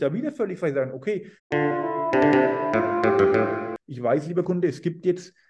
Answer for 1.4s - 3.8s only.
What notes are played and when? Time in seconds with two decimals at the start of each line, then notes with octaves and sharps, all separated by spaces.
1.52 D3 F4
1.83 E4
2.12 C3 D4
2.22 D3
2.33 C3
2.43 E4
2.74 A2 F4
3.04 A2 G4
3.19 G2
3.34 A2 F4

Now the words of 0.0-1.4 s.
da wieder völlig frei sagen, okay,